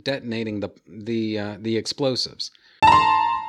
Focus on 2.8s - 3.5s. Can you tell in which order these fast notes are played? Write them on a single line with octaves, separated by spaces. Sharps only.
A5 A#5 C6